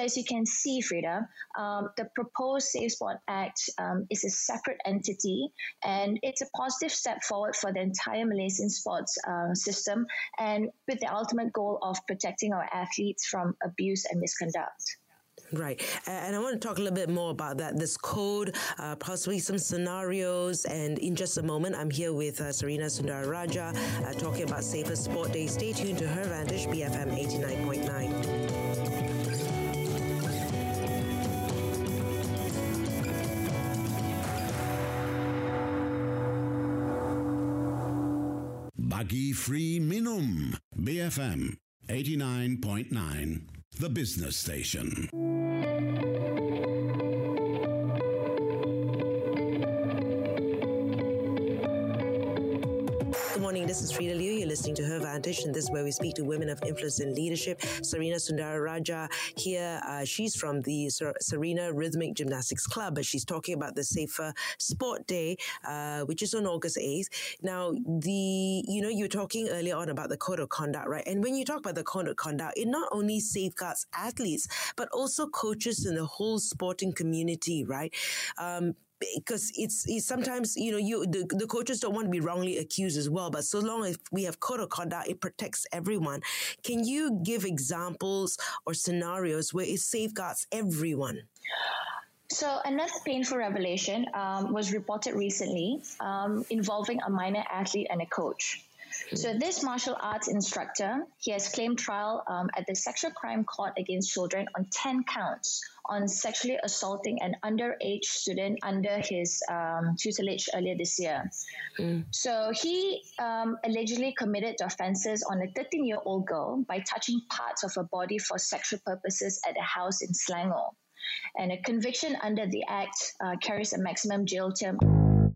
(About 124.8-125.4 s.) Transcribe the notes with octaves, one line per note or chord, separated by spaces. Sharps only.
G#1